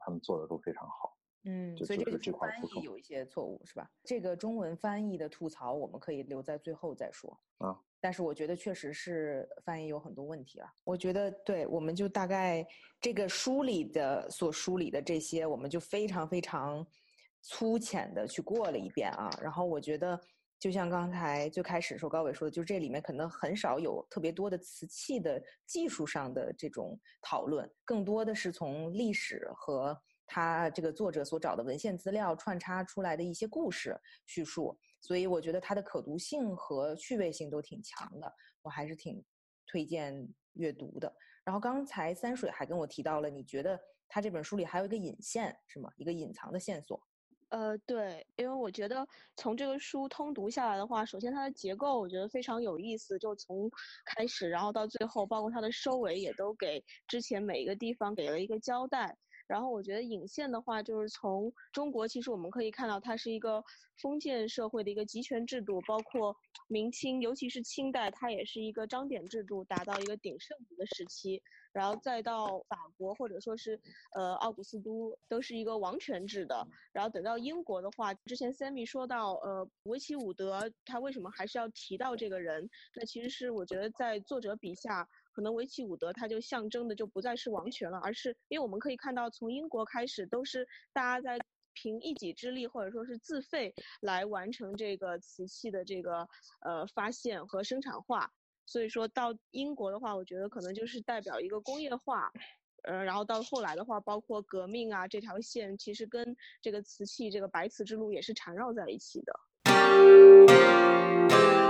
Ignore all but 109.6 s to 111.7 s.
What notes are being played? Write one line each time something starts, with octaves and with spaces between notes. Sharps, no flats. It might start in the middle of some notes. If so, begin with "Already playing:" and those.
G3 A#3 C#4 G4
F3 A#3 C#4 G4
E3 G#3 C4 G4